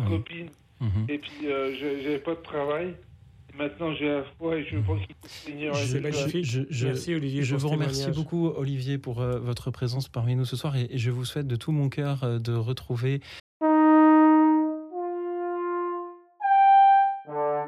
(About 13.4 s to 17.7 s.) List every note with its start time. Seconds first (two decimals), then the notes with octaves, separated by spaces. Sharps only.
13.63 D#4
14.93 F4
16.42 G5
17.28 D3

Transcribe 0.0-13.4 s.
copine, mhm. et puis euh, j'avais pas de travail. Maintenant, j'ai la foi et je pense qu'il faut Seigneur. C'est magnifique. Je, je, Merci Olivier. Je vous remercie beaucoup Olivier pour euh, votre présence parmi nous ce soir et, je vous souhaite de tout mon cœur euh, de retrouver